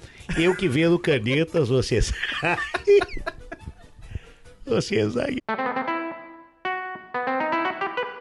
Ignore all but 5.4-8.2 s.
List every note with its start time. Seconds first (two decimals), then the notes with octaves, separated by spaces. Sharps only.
5.49 A3
5.58 C4
5.66 B3
5.76 C4
5.88 E4
6.65 F#4
7.14 B3
7.27 C4
7.40 D#4
7.52 E4
7.65 F#4
7.81 G4
7.97 B4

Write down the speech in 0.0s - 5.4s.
Eu que vendo canetas, você sabe. Você sabe.